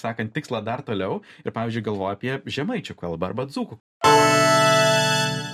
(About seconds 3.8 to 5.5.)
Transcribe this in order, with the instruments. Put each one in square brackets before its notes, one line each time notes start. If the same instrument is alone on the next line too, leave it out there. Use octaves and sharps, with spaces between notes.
[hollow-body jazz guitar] B1 D3 C6 [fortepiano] A4 [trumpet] E5 [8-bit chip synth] A5 F#6 G#6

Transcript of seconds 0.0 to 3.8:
sakant, tikslą dar toliau ir, pavyzdžiui, galvoju apie žemaičių kalbą arba dzūkų